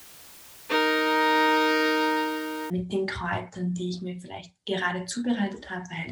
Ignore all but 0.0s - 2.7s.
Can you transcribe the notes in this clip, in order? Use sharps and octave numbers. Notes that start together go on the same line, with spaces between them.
D#4 A#4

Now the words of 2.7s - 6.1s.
mit den Kräutern, die ich mir vielleicht gerade zubereitet habe, weil